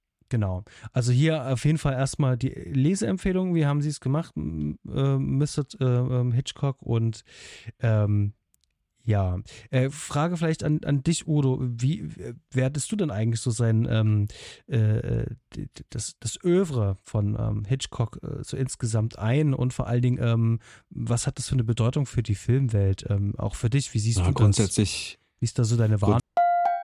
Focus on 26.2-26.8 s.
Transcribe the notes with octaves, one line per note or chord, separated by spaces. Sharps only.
F5
G5